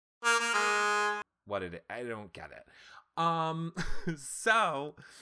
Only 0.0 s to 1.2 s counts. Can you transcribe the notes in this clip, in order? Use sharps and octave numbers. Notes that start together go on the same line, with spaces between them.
A#3
A#3
G#3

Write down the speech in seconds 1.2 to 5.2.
what it. I don't get it. Um, so